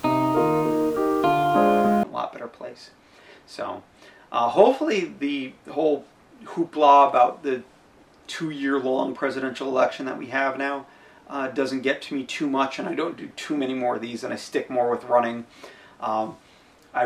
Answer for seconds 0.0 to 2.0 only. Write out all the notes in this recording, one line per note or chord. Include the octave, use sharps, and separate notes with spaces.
C3 D#4
D#3 A#3 F4 A#4
A#3
D#4 G4 A#4
D3 F4
G#3 D4 G#4 C5
G#3